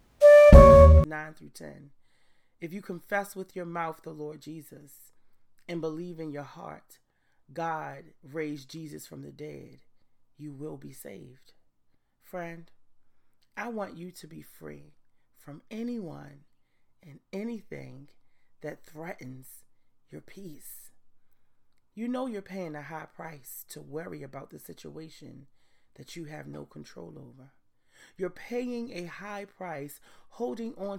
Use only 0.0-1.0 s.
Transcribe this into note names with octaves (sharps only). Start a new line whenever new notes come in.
D5
D#2 C#5